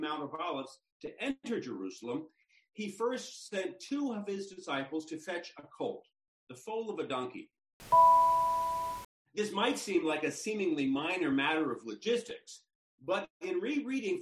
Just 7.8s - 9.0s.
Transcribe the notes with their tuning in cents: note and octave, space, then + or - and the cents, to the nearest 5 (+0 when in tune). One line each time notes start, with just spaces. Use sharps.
E5 +0 B5 +0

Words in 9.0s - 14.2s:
This might seem like a seemingly minor matter of logistics, but in rereading